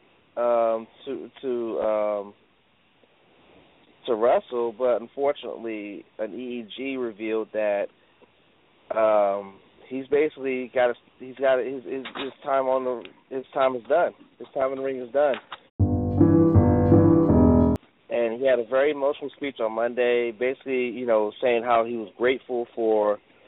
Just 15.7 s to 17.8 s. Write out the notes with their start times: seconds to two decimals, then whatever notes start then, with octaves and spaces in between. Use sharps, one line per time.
15.80 G1
16.18 G2 E3
16.55 G1
16.92 G2 E3
17.29 E1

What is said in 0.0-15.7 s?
um, to to um, to wrestle, but unfortunately, an EEG revealed that um, he's basically got a, he's got a, his, his his time on the his time is done. His time in the ring is done,